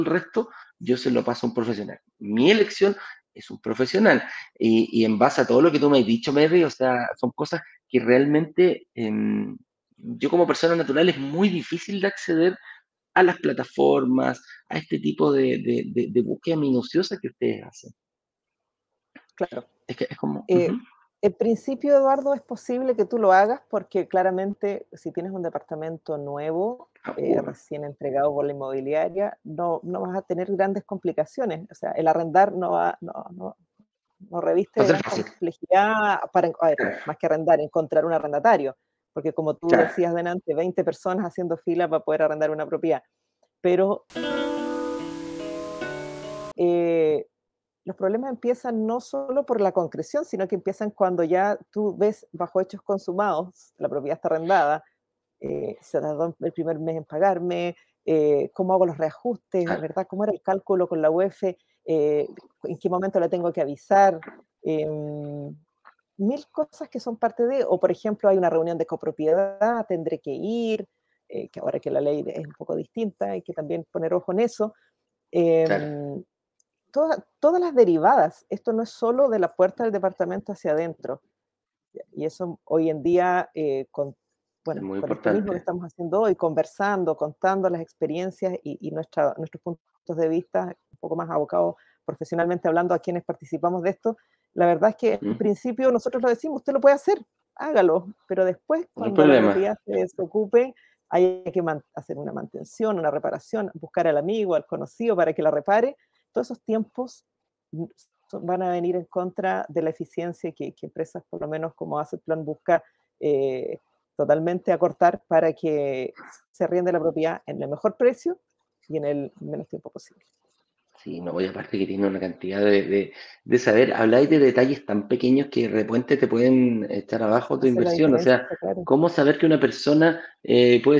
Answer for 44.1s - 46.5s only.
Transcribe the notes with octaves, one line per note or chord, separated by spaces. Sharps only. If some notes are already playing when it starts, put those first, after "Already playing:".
B3 E4
D4
C#4
D4
B3
E3
G#3
D3 F#4
G#3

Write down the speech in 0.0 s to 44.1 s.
resto yo se lo paso a un profesional. Mi elección es un profesional y, en base a todo lo que tú me has dicho, Mary, o sea, son cosas que realmente em, yo como persona natural es muy difícil de acceder a las plataformas, a este tipo de, búsqueda minuciosa que ustedes hacen. Claro. Es que es como... Eh, en principio, Eduardo, es posible que tú lo hagas porque claramente si tienes un departamento nuevo, ah, eh, recién entregado por la inmobiliaria, no, no vas a tener grandes complicaciones. O sea, el arrendar no va, no, no, no reviste gran complejidad para, más que arrendar, encontrar un arrendatario. Porque como tú decías delante, 20 personas haciendo fila para poder arrendar una propiedad. Pero